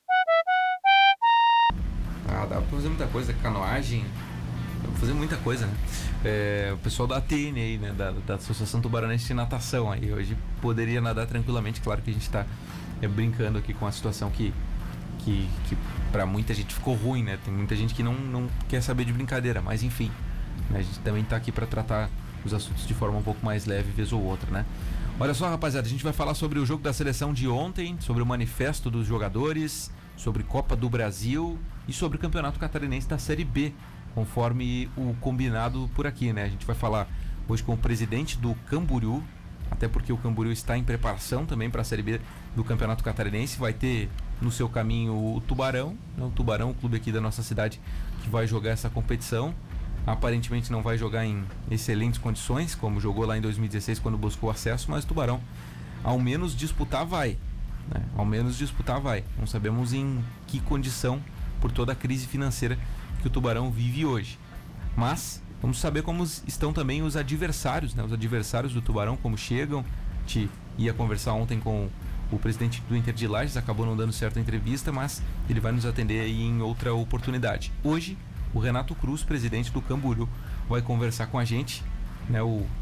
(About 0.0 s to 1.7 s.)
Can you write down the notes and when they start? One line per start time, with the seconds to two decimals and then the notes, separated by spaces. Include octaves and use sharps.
0.09 F#5
0.27 E5
0.47 F#5
0.84 G5
1.22 A#5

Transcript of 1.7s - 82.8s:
Ah, dava pra fazer muita coisa, canoagem, dá pra fazer muita coisa, né? É, o pessoal da ATN aí, né, da, da Associação Tubaranense de Natação aí, hoje poderia nadar tranquilamente, claro que a gente tá é, brincando aqui com a situação que, que, que para muita gente ficou ruim, né? Tem muita gente que não, não quer saber de brincadeira, mas enfim? A gente também tá aqui para tratar os assuntos de forma um pouco mais leve, vez ou outra, né? Olha só, rapaziada, a gente vai falar sobre o jogo da seleção de ontem, sobre o manifesto dos jogadores, sobre Copa do Brasil e sobre o Campeonato Catarinense da Série B, conforme o combinado por aqui, né? A gente vai falar hoje com o presidente do Camboriú, até porque o Camboriú está em preparação também para a Série B do Campeonato Catarinense. Vai ter no seu caminho o Tubarão, né? o Tubarão, o clube aqui da nossa cidade, que vai jogar essa competição aparentemente não vai jogar em excelentes condições, como jogou lá em 2016 quando buscou acesso, mas o Tubarão, ao menos disputar, vai. Né? Ao menos disputar, vai. Não sabemos em que condição, por toda a crise financeira que o Tubarão vive hoje. Mas vamos saber como estão também os adversários, né? os adversários do Tubarão, como chegam. Te ia conversar ontem com o presidente do Inter de Lages, acabou não dando certa entrevista, mas ele vai nos atender aí em outra oportunidade. Hoje o Renato Cruz, presidente do Camboriú, vai conversar com a gente, né, o